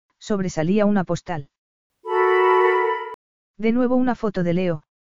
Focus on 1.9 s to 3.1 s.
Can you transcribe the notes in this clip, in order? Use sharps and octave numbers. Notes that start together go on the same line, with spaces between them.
F#4 A4 A#4 B5